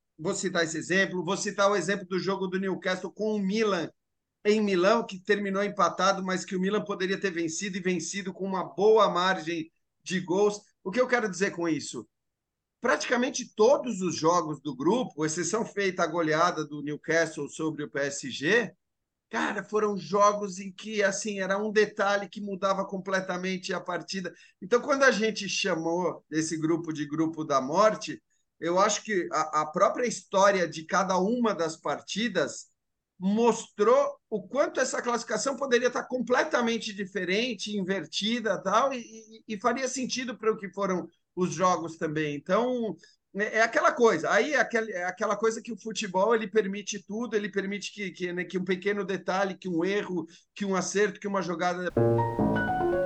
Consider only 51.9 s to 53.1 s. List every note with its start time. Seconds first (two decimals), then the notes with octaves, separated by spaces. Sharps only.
51.97 A#2
52.18 A#5
52.39 A1
52.56 F#6
52.68 F#5
52.80 F4
52.92 C#5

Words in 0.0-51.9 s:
Vou citar esse exemplo. Vou citar o exemplo do jogo do Newcastle com o Milan em Milão, que terminou empatado, mas que o Milan poderia ter vencido e vencido com uma boa margem de gols. O que eu quero dizer com isso? Praticamente todos os jogos do grupo, exceção feita a goleada do Newcastle sobre o PSG, cara, foram jogos em que assim era um detalhe que mudava completamente a partida. Então, quando a gente chamou esse grupo de grupo da morte, eu acho que a, a própria história de cada uma das partidas mostrou o quanto essa classificação poderia estar completamente diferente, invertida tal, e, e, e faria sentido para o que foram os jogos também. Então, é é aquela coisa. Aí é aquela, é aquela coisa que o futebol ele permite tudo, ele permite que, que, né, que um pequeno detalhe, que um erro, que um acerto, que uma jogada